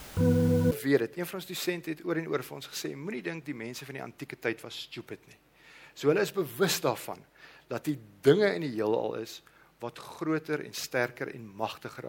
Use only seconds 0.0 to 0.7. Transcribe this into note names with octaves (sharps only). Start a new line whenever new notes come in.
G2 E3 B3 B4